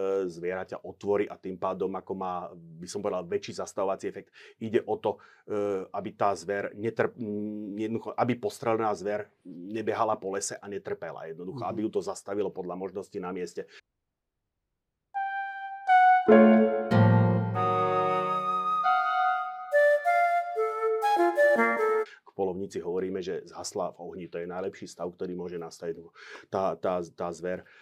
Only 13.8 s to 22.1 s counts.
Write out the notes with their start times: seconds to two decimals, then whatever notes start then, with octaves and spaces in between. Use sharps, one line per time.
15.16 G5
15.88 F#5
16.28 A3 F4 C#5
16.91 A2 F3 G3 A#3
17.55 D#3 F#3 D#6
18.84 F5 F#5
19.72 D5
20.05 F5
20.56 A4
21.02 G#5
21.18 F4
21.36 D5
21.57 A#3
21.78 A4